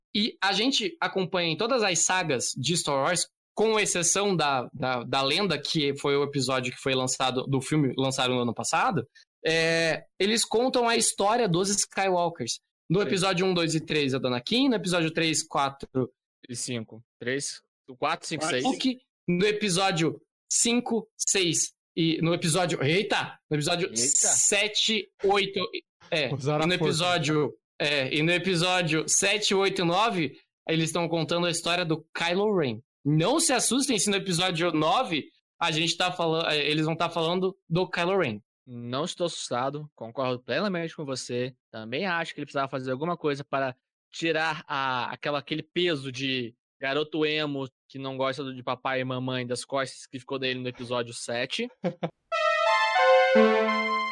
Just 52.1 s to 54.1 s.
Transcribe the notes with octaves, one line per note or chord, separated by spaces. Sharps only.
D#5 E5
A5 C6
C5 F#5
A3
C6